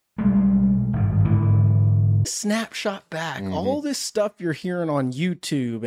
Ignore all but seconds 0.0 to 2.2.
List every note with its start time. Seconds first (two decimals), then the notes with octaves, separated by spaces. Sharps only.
0.18 B1 G3 G#3
0.93 G#1 G2
1.25 G#2 D3 E3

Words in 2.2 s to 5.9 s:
snapshot back. Mhm. All this stuff you're hearing on YouTube